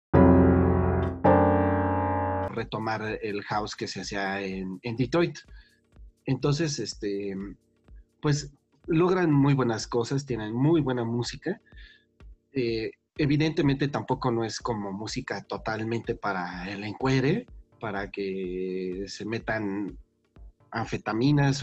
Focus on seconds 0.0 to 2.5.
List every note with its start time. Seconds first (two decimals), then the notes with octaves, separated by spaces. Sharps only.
0.14 F1 C2 F2 F#3 C#5 B5
1.24 F#2 A3 D4 C5 G5 A5